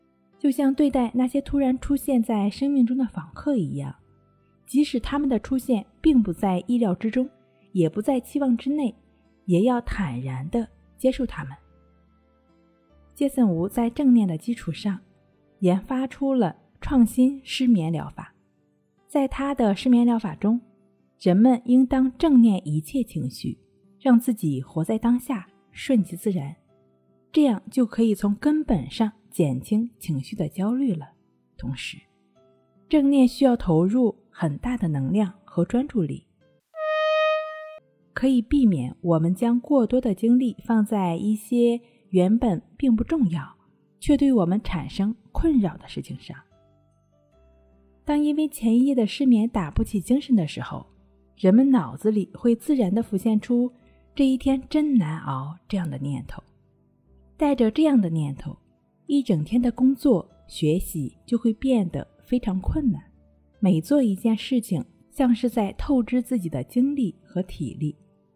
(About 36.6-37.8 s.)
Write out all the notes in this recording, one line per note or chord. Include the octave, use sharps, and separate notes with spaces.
D#5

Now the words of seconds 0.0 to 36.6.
就像对待那些突然出现在生命中的访客一样，即使他们的出现并不在意料之中，也不在期望之内，也要坦然地接受他们。杰森·吴在正念的基础上，研发出了创新失眠疗法。在他的失眠疗法中，人们应当正念一切情绪，让自己活在当下，顺其自然，这样就可以从根本上减轻情绪的焦虑了。同时，正念需要投入很大的能量和专注力，